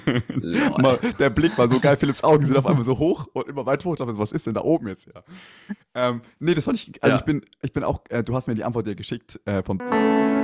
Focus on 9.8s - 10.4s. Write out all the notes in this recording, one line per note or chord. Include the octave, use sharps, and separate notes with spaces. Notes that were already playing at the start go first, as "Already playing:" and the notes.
Already playing: B3
A3 C#4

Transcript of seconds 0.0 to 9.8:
Mal, der Blick war so geil, Philipps Augen sind auf einmal so hoch und immer weiter hoch. Ich dachte, was ist denn da oben jetzt? Ja. Ähm, nee, das fand ich, also Ja. ich bin, ich bin auch, äh, du hast mir die Antwort ja geschickt äh, vom